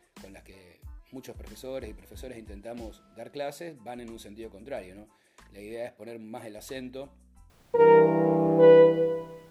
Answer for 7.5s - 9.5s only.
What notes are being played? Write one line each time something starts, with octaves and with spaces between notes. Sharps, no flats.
G2 E3 A#4
B4